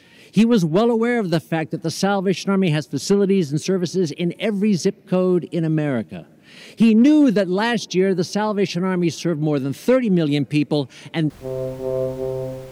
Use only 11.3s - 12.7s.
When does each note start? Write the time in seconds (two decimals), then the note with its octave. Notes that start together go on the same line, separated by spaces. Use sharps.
11.41 C3
11.79 C3
12.17 C3